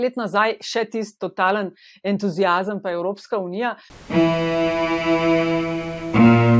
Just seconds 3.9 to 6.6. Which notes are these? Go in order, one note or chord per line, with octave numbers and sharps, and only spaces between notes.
E3
A#2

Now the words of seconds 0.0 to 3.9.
let nazaj še tisti totalen entuzijazem pa Evropska unija.